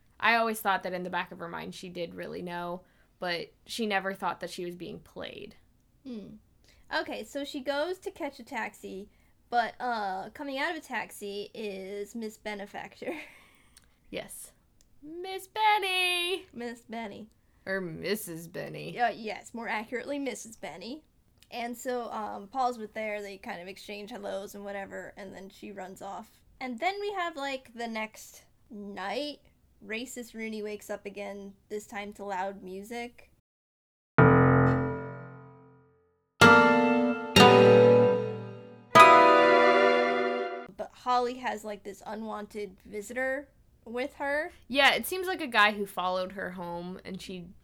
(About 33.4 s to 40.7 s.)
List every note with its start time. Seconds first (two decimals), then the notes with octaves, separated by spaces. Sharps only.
34.18 F1
36.41 A#3 B3 A4 D5 F5
37.36 A#2 G3 B3 C#4 G4 A4 B4 A#5
38.95 B3 E4 F#4 G4 B4 D5 F5 D#6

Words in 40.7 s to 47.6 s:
But Holly has like this unwanted visitor with her. Yeah, it seems like a guy who followed her home and she